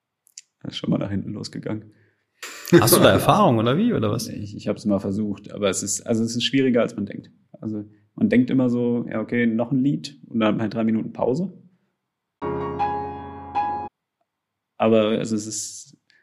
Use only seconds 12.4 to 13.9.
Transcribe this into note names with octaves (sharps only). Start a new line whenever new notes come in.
F2 C#3 F3 G#3 A#5 C#6
A#5 C#6
G#5 B5
G#5 B5